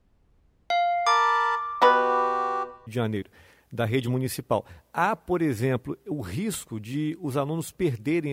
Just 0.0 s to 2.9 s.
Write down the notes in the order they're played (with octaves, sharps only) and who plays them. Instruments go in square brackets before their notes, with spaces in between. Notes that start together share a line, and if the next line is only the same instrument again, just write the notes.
[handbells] F5
[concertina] A#4 A5 B5 [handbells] D6
[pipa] B2 B3 B4 [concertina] F#4 G4